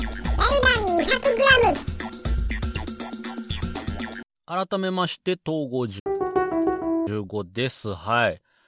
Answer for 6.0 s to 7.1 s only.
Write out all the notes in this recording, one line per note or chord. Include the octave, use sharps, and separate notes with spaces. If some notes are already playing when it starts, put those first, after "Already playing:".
G4
F#4
F#4
E4
F#4
E4